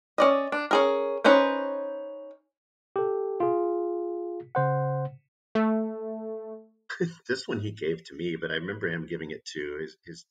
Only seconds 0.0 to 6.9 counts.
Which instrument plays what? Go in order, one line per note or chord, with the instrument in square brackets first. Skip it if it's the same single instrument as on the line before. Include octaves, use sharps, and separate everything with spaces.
[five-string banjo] C#4 D5 D#5
D4
C#4 G#4 A#4
C#4 D#4 B4 C5
[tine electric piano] G4 A4
F4 G#4
C#3 C5 F#5
[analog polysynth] A3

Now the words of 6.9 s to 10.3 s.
this one he gave to me, but I remember him giving it to his, his